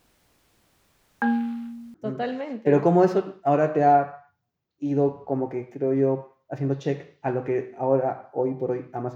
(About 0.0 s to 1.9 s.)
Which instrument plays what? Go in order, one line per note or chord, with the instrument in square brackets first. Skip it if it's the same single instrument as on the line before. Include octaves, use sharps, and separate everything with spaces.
[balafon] A#3